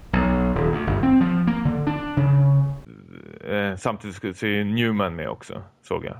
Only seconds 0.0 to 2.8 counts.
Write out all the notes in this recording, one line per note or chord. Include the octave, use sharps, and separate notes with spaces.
B1
D#1
D2
G1
C4
F3
A#3
D3
D4
C#3